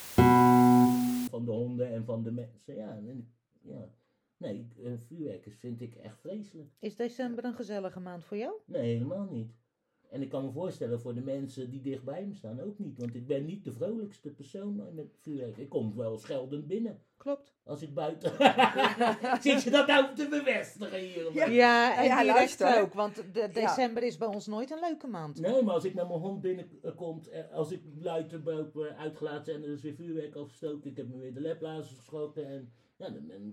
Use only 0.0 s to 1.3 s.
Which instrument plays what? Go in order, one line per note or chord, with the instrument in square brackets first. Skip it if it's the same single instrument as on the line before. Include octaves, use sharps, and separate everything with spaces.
[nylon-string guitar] B2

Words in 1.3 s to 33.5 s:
van de honden en van de mensen. Ja, en, ja. nee, vuurwerkers vind ik echt vreselijk. Is december een gezellige maand voor jou? Nee, helemaal niet. En ik kan me voorstellen voor de mensen die dichtbij me staan ook niet. Want ik ben niet de vrolijkste persoon met vuurwerk. Ik kom wel scheldend binnen. Klopt. Als ik buiten... Zit je dat nou te bevestigen hier? Ja. Ja, en ja, direct luister. ook, want de december is bij ons nooit een leuke maand. Nee, maar als ik met mijn hond binnenkomt, eh, als ik luid boven uitgelaten en er is weer vuurwerk afgestoken, ik heb me weer de leplazers geschoten en ja, dan, dan